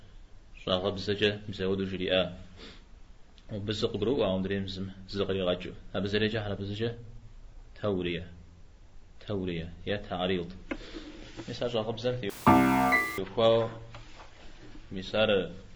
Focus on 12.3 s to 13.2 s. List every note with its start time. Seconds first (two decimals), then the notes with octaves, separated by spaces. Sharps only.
12.47 C2 A5 D6
12.92 B6 C7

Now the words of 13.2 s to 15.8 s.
وخواو مثال